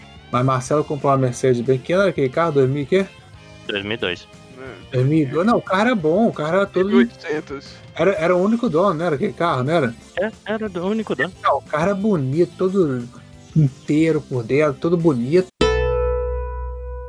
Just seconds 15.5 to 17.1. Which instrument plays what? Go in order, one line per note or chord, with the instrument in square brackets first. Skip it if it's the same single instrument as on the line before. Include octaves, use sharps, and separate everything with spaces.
[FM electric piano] B1 [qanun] A4 [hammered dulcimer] B4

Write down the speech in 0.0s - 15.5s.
Mas Marcelo comprou uma Mercedes bem era aquele carro? 2000 e quê? 2002. 2002? Não, o carro era bom, o carro era todo. 1800. Era, era o único dono, não era aquele carro, não era? É, era o único dono. Não, o carro era bonito, todo inteiro por dentro, todo bonito.